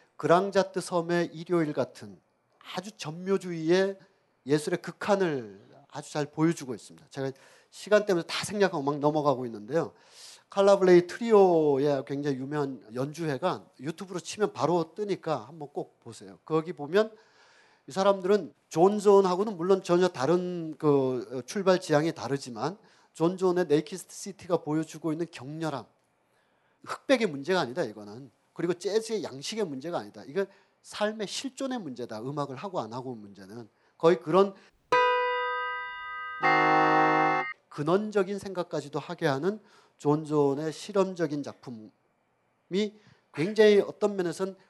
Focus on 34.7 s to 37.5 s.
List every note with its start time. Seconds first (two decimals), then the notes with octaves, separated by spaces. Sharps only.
34.92 B4 D#6 G6 B6
36.43 D#3 C4 F#4 A5 D#6 A#6 C7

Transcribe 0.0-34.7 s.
그랑자트 섬의 일요일 같은 아주 점묘주의의 예술의 극한을 아주 잘 보여주고 있습니다. 제가 시간 때문에 다 생략하고 막 넘어가고 있는데요. 칼라 블레이 트리오의 굉장히 유명한 연주회가 유튜브로 치면 바로 뜨니까 한번 꼭 보세요. 거기 보면 이 사람들은 존존하고는 물론 전혀 다른 그 출발 지향이 다르지만 존존의 Naked City가 보여주고 있는 격렬함 흑백의 문제가 아니다 이거는 그리고 재즈의 양식의 문제가 아니다. 이건 삶의 실존의 문제다. 음악을 하고 안 하고 문제는 거의 그런